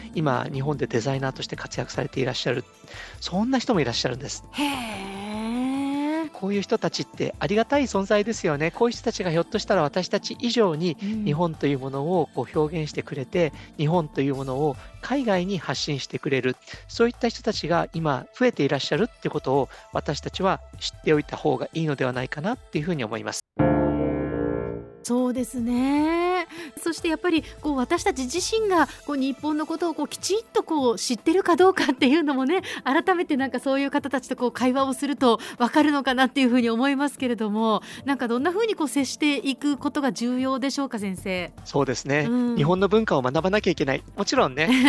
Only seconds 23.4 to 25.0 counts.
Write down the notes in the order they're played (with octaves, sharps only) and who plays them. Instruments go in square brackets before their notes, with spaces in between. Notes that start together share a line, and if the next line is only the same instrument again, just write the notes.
[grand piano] D2 [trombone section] G#2 F3
[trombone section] C2
A#1